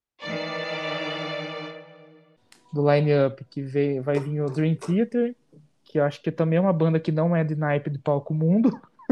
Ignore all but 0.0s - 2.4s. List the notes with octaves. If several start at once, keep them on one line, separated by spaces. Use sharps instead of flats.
D#3 E3 D5